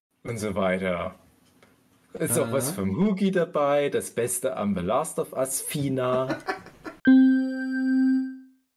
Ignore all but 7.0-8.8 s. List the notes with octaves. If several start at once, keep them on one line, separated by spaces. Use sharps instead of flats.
C4 G6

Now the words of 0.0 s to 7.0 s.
und so weiter. Ist auch was vom Hugi dabei, das Beste am The Last of Us Fina.